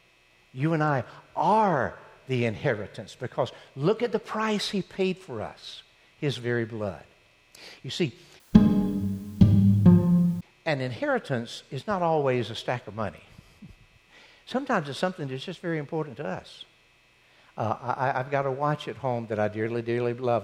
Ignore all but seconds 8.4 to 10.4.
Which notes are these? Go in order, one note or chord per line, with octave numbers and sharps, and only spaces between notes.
G2 G#3
G#2 G3
F3